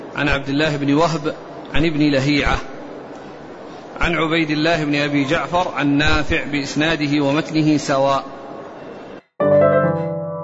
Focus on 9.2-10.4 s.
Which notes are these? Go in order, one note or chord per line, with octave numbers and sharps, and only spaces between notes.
G2 D3 G3 D5
D5
C5 E5
C5 E5
E3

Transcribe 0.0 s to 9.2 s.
عن عبد الله بن وهب عن ابن لهيعة عن عبيد الله بن أبي جعفر عن نافع بإسناده ومتنه سواء.